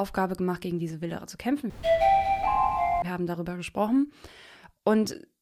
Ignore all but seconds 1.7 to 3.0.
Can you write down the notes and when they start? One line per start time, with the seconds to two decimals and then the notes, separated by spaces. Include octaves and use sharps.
1.84 E5
2.00 G5
2.23 G5
2.43 F#5 G#5 A5 C6
2.76 F5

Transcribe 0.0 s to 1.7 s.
Aufgabe gemacht, gegen diese Wilderer zu kämpfen.